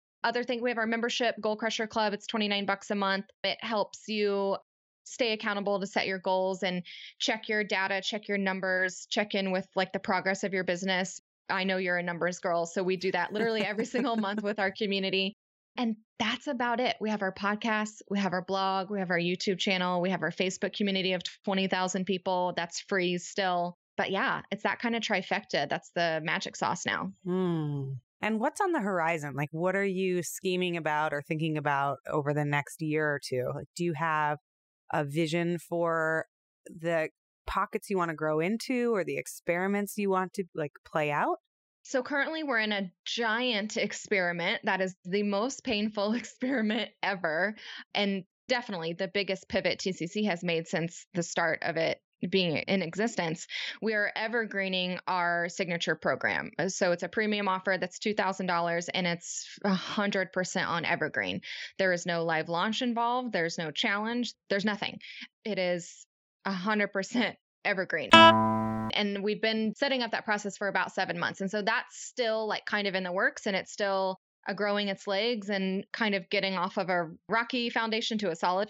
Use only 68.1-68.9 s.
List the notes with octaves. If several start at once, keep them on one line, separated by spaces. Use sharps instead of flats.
A2 E4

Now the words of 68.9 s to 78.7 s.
And we've been setting up that process for about seven months. And so that's still like kind of in the works and it's still growing its legs and kind of getting off of a rocky foundation to a solid